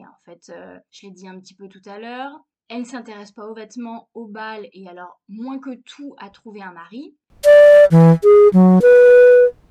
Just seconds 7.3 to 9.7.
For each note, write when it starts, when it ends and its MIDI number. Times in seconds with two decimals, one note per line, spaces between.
7.45 7.85 74
7.92 8.11 52
8.24 8.48 68
8.53 8.79 54
8.82 9.45 71